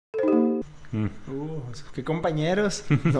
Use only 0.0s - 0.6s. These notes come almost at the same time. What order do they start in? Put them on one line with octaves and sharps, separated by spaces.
A4 C5 D#4 G4 A#3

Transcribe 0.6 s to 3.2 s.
Mm. Uh, qué compañeros.